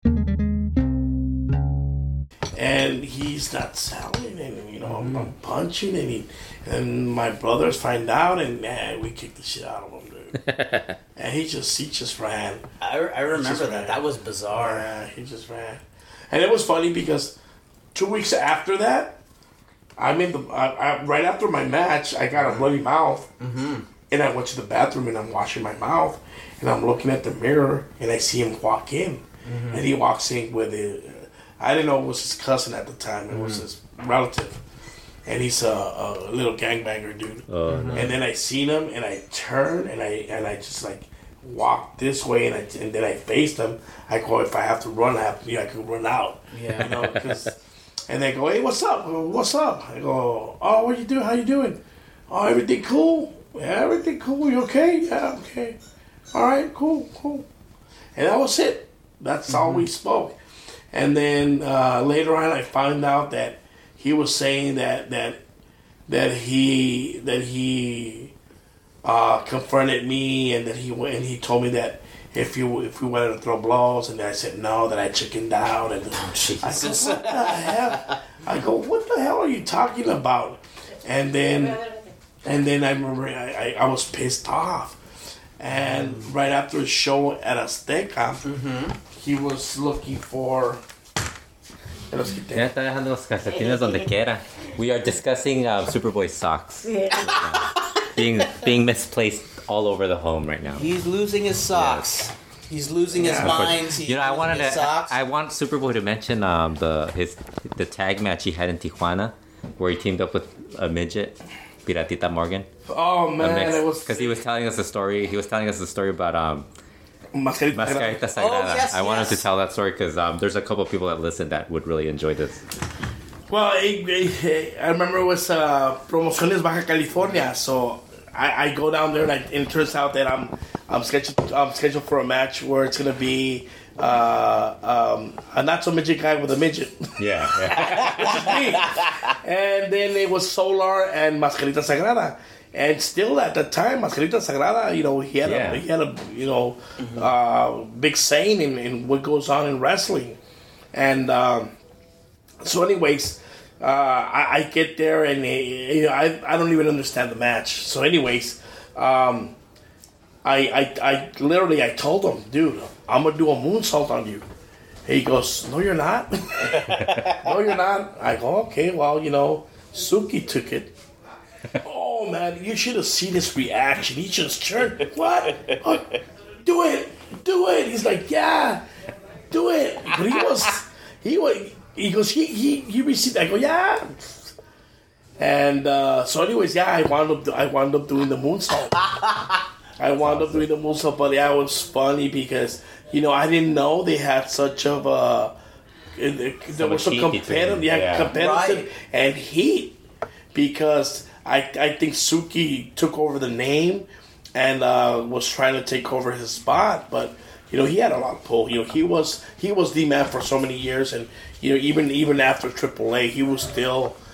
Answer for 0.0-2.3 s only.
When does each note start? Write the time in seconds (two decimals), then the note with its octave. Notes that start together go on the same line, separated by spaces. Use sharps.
0.05 F1 D#2 C#3 A#3
0.17 G#3
0.27 G3
0.39 G#3
0.77 C2 C3 C4
1.49 C#2 C#3